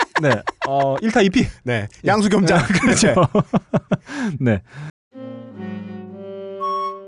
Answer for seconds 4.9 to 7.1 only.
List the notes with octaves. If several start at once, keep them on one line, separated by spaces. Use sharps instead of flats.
A#2 C4
G#2 F#3 F#4
G3
C#6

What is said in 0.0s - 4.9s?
네. 어, 1타 2피. 네. 양수겸장. 그렇죠. 네.